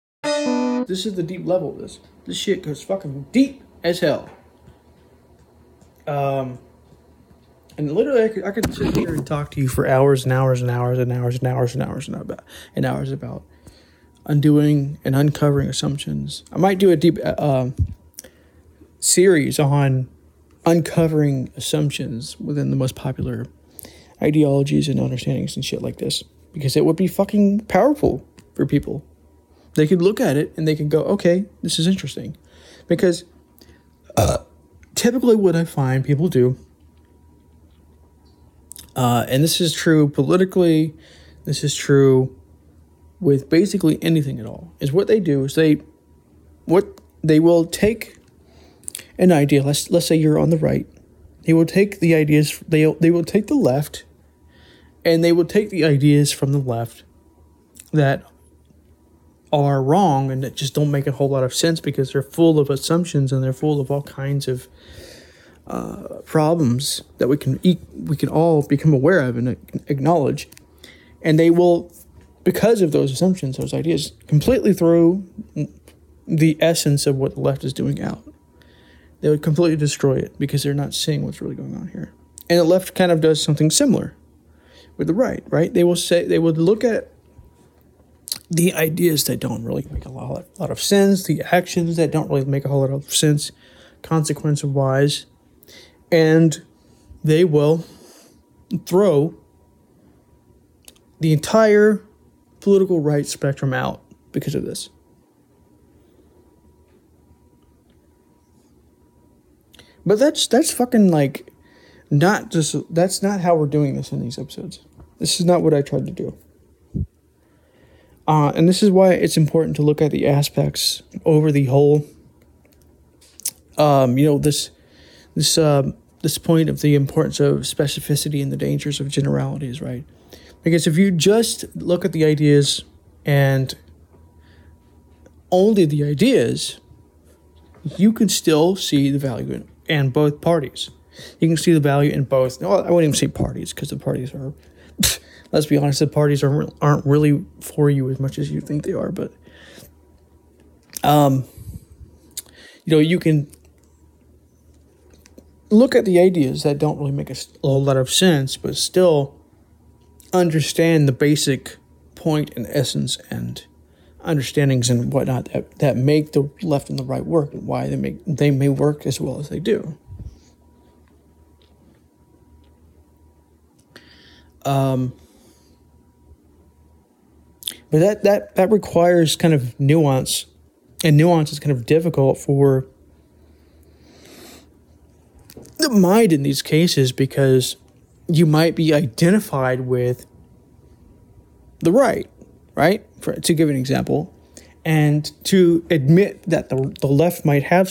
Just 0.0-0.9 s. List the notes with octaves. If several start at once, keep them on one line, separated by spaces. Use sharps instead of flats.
D4 D#5
B3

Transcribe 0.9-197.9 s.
this is the deep level of this. This shit goes fucking deep as hell. Um, and literally, I could, I could sit here and talk to you for hours and hours and hours and hours and hours and hours and about and hours about undoing and uncovering assumptions. I might do a deep uh, um, series on uncovering assumptions within the most popular ideologies and understandings and shit like this because it would be fucking powerful for people. They could look at it and they could go, okay, this is interesting. Because uh, typically, what I find people do uh, and this is true politically, this is true with basically anything at all, is what they do is they what they will take an idea, let's let's say you're on the right. They will take the ideas they they will take the left and they will take the ideas from the left that are wrong and that just don't make a whole lot of sense because they're full of assumptions and they're full of all kinds of uh, problems that we can e- we can all become aware of and acknowledge, and they will, because of those assumptions, those ideas, completely throw the essence of what the left is doing out. They would completely destroy it because they're not seeing what's really going on here. And the left kind of does something similar with the right, right? They will say they would look at the ideas that don't really make a lot, a lot of sense, the actions that don't really make a whole lot of sense, consequence wise, and they will throw the entire political right spectrum out because of this. But that's that's fucking like not just that's not how we're doing this in these episodes. This is not what I tried to do. Uh, and this is why it's important to look at the aspects over the whole. Um, you know this this uh, this point of the importance of specificity and the dangers of generalities, right? Because if you just look at the ideas and only the ideas, you can still see the value in, in both parties. You can see the value in both. Well, I wouldn't even say parties because the parties are, let's be honest, the parties aren't aren't really for you as much as you think they are. But, um, you know, you can look at the ideas that don't really make a, a lot of sense, but still understand the basic point and essence and understandings and whatnot that, that make the left and the right work and why they make they may work as well as they do. Um, but that, that that requires kind of nuance, and nuance is kind of difficult for the mind in these cases because you might be identified with the right, right? For, to give an example, And to admit that the, the left might have